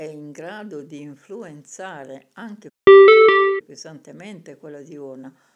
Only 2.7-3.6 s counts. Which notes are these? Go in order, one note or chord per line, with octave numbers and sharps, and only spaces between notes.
G4
A4
G4